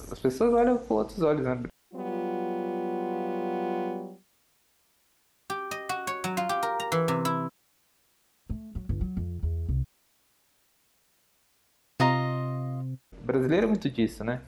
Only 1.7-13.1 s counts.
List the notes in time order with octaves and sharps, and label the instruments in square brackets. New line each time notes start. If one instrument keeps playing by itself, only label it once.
[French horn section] F#3 G3 B3 F4
[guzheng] G4
D#5
F#4
C#5
F#3
F4
G4
A#4
A#5
E3
C3
E4
[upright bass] A3
F#3
G1
F#3
F2
E2
C2
[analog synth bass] C3 [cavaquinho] F4 D#5 A#5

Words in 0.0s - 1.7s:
As pessoas olham com outros olhos, né?